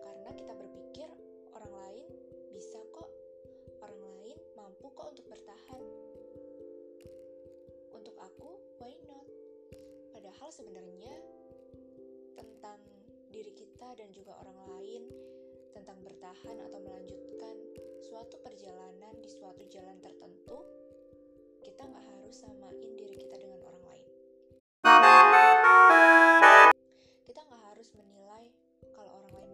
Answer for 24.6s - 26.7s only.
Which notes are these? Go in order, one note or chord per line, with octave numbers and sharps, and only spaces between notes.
A#3 D#4 F#4 D#6 F#6
F#4 G#4 C5 A5 D#6
A4 F#5
F#4 A#4
E4 G#5
G4 A4 B4 D5 D#5 G#5